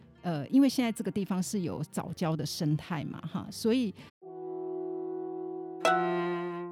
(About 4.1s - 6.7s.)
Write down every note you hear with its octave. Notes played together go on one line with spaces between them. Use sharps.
E3 E4 F#4
F3 E5 F#5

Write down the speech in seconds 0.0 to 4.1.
呃，因为现在这个地方是有藻礁的生态嘛，哈，所以